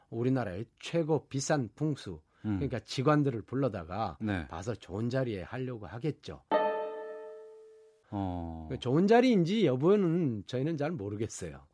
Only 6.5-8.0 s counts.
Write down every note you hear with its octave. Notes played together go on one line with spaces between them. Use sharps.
A4 D#5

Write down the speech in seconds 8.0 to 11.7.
어. 좋은 자리인지 여부는 저희는 잘 모르겠어요.